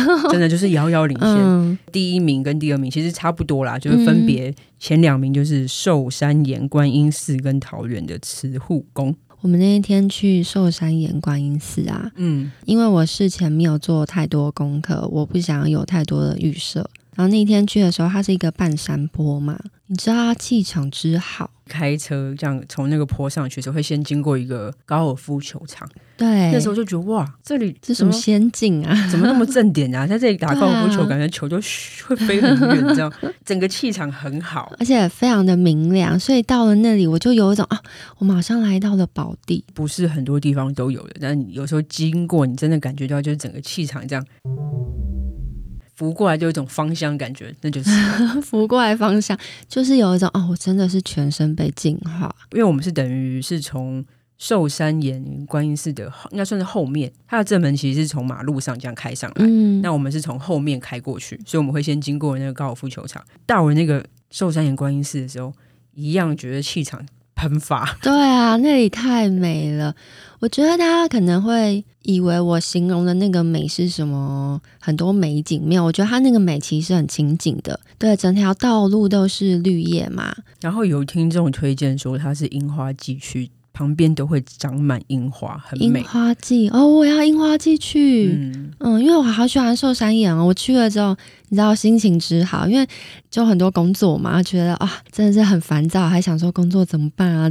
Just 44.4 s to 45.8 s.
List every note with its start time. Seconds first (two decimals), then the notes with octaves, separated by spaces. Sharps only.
44.45 C3
44.57 D3
44.72 B2
44.86 D2
44.98 C2
45.13 C2
45.36 F1
45.49 D#1
45.64 D1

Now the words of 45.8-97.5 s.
拂过来就有一种芳香感觉，那就是拂过来芳香，就是有一种哦，我真的是全身被净化。因为我们是等于是从寿山岩观音寺的，应该算是后面，它的正门其实是从马路上这样开上来，嗯，那我们是从后面开过去，所以我们会先经过那个高尔夫球场，到了那个寿山岩观音寺的时候，一样觉得气场。喷发， 对啊，那里太美了。我觉得大家可能会以为我形容的那个美是什么，很多美景没有。我觉得它那个美其实很情景的，对，整条道路都是绿叶嘛。然后有听众推荐说它是樱花季去。旁边都会长满樱花，很美。樱花季哦，我要樱花季去。嗯，嗯，因为我好喜欢寿山岩哦。我去了之后，你知道心情之好，因为就很多工作嘛，觉得啊、哦、真的是很烦躁，还想说工作怎么办啊？